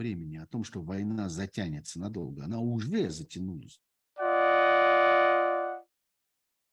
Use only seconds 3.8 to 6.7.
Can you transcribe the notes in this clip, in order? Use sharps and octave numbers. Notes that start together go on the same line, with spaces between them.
F4 D5 D#5 F#5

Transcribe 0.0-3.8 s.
времени о том, что война затянется надолго. Она уже затянулась